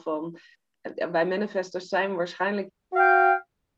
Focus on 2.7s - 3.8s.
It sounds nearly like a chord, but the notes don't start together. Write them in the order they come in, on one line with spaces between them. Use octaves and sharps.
F#4 F5 G5